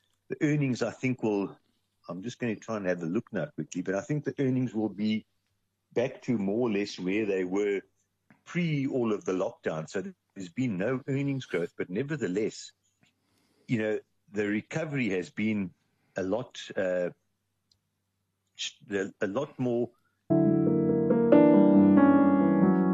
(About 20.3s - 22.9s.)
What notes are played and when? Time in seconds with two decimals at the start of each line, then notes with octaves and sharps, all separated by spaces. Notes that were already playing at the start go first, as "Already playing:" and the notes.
Already playing: D3 F#3 E4
20.46 F#3
20.66 A#3
20.89 A#3
21.10 A#3
21.32 E3 D4
21.54 G3
21.75 G2
21.97 G3 C#4
22.18 G3
22.40 E3
22.62 F#3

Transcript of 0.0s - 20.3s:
the earnings I think will. I'm just going to try and have a look now quickly, but I think the earnings will be back to more or less where they were pre all of the lockdown. So there's been no earnings growth, but nevertheless, you know, the recovery has been a lot, uh, a lot more.